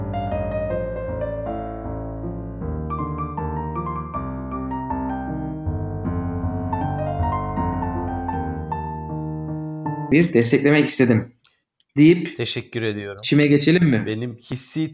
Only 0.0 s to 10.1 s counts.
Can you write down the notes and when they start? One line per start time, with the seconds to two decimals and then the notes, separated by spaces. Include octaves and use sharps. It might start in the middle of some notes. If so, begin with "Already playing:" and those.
Already playing: A1 G2
0.13 F5
0.27 F5
0.31 A1 D#5
0.51 D#5
0.70 F3 C5
0.96 C5
1.08 A1
1.21 D5
1.46 A2 F5
1.85 A1
2.23 F3
2.61 D#2
2.90 D6
2.98 D3 C6
3.18 D6
3.37 D#2 A5
3.56 A#5
3.75 F3 D6
3.86 C6
3.96 D6
4.14 C2 D6
4.52 C3 D6
4.71 A#5
4.90 C2 A5
5.09 G5
5.27 D#3
5.66 G1
6.05 F2
6.43 G1
6.73 A5
6.81 D3 G5
6.98 D#5
7.06 F5
7.19 G1 A#5
7.32 C6
7.56 F2 A#5
7.73 A#5
7.82 A5
7.95 F3
8.08 G5
8.28 A5
8.33 D#2 G5
8.71 D#2 A5
9.09 D#3
9.48 D#3
9.85 D3 A5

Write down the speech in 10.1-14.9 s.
bir desteklemek istedim. Deyip teşekkür ediyorum. Çime geçelim mi? Benim hissi